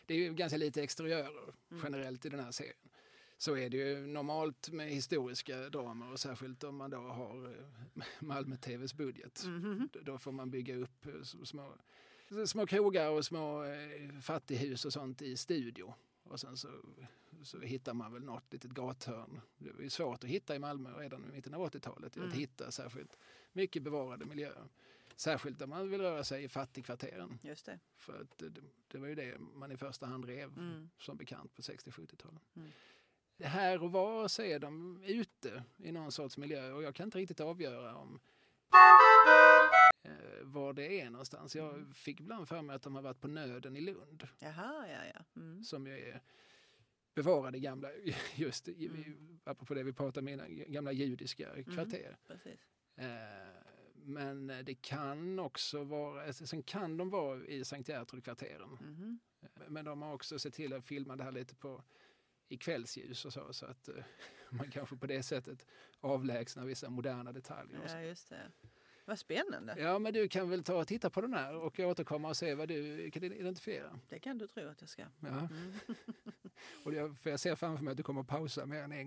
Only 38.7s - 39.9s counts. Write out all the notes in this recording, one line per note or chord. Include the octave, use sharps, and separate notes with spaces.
F#4 G#4 A5
A4 C5 B5 E6
D#4 B4 C5
E5 F#5